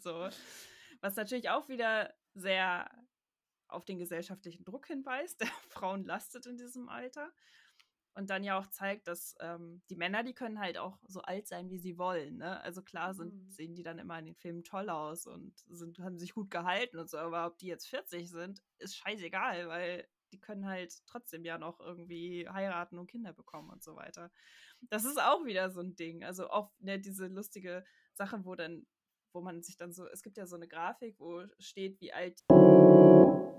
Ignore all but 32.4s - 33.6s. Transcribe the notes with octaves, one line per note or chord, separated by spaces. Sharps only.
D3 D#3 F#3 C4 C#4 E4